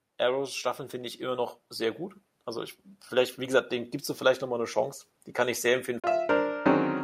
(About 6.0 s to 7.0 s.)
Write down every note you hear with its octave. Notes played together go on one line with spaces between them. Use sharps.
F4 E5
D4 A#4 C5 A#5
D3 D#3 F#3 G#3 C4 C#4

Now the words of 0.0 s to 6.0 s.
Arrow-Staffeln finde ich immer noch sehr gut. Also, ich, vielleicht, wie gesagt, den gibst du vielleicht nochmal eine Chance. Die kann ich sehr empfehlen.